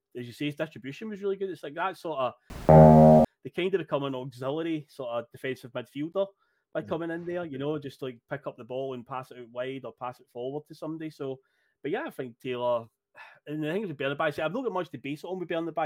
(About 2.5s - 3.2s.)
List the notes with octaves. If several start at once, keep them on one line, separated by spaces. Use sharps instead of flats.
D#2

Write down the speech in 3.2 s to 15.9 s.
they kind of become an auxiliary sort of defensive midfielder by mm. coming in there, you know, just like pick up the ball and pass it out wide or pass it forward to somebody. So, but yeah, I think Taylor. And the thing with Bernabei, I've not got much to base it on with Bernabei